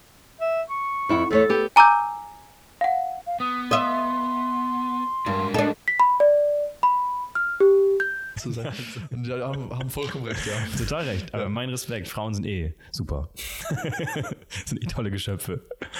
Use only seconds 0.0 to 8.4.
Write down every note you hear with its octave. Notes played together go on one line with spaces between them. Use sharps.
E5
C#6
F2 E4 F#5
E2 A3 A4 C#5
B3 G4
G#5 A#5 D6 E6 G6
F5 F#5
F5
B3 D#6
D#5 E5 C6
G2 F#3 G#3 A#4
D4 A4 D#5
B6
B5
D5
B5
F6
G4
G6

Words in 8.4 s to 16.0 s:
zu sein. Und die haben, haben vollkommen recht, ja. Total recht. Aber ja. mein Respekt, Frauen sind eh super. sind eh tolle Geschöpfe.